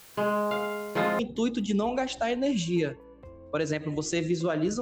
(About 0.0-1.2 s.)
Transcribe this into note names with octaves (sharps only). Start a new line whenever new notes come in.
G#3
F5
F3 G#3 C4 F4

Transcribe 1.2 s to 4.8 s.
intuito de não gastar energia. Por exemplo, você visualiza